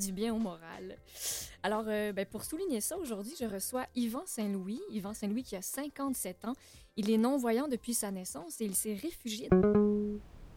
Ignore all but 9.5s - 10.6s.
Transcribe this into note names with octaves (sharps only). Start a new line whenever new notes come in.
F#3
G#3
G#3